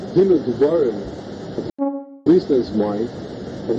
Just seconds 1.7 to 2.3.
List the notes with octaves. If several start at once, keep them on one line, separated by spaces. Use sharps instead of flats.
C#4